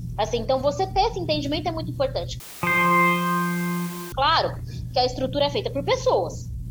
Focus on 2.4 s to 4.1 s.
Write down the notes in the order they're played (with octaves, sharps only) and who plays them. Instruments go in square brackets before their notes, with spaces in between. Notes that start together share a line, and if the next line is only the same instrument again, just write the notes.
[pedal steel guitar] F3 C5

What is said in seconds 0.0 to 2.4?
Assim, então você ter esse entendimento é muito importante.